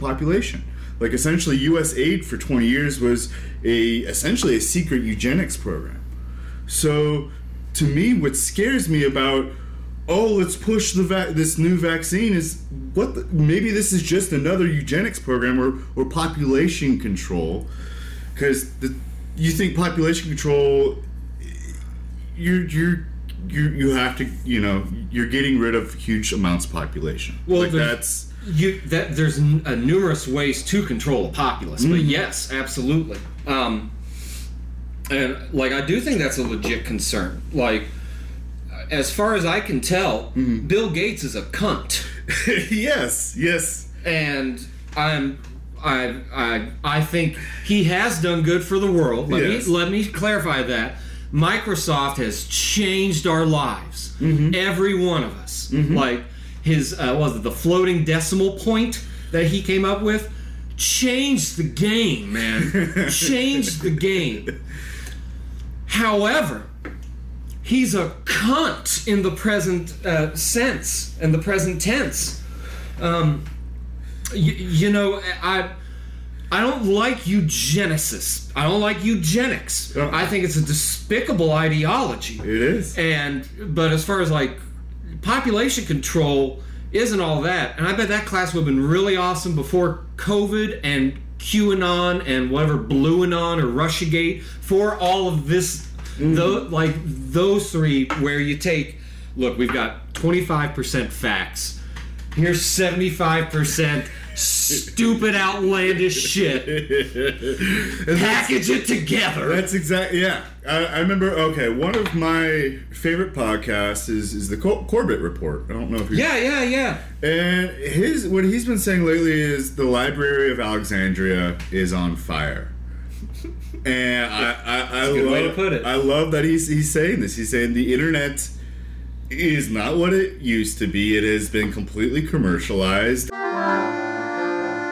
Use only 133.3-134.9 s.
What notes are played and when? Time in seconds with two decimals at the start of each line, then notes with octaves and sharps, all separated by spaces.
133.31 A#3 G4
133.42 F4
133.51 G3 E4
133.66 D4 F4
133.73 A2
133.94 A2
134.15 A#3
134.36 F3
134.58 A2